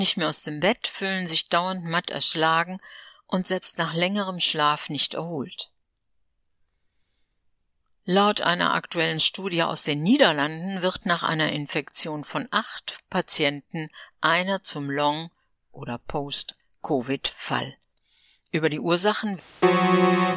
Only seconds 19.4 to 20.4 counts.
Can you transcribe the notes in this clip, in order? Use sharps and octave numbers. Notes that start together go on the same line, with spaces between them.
F3 F#3 F#4